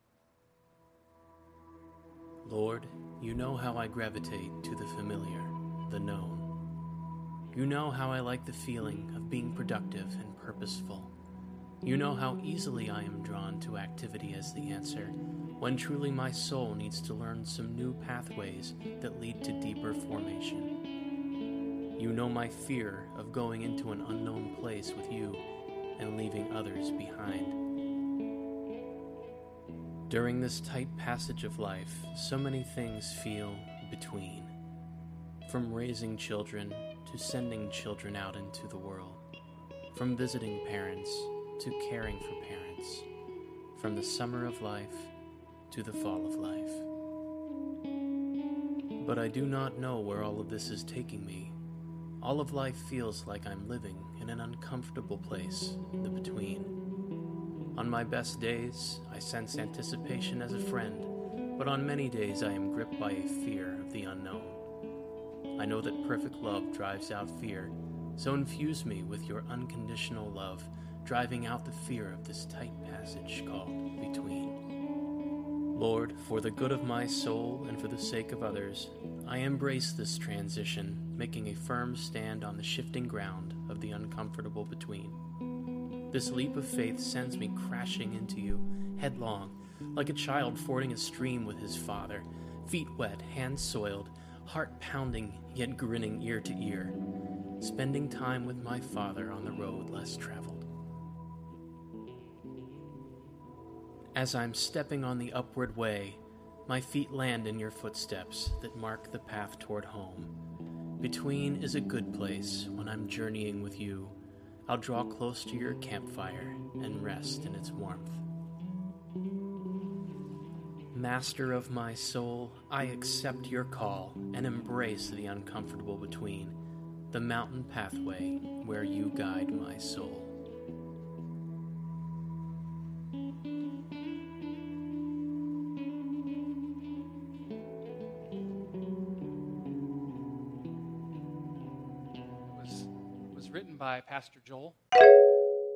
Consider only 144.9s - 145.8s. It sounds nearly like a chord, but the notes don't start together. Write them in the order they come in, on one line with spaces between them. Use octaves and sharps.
F#5 B4 E5 G#4 C#5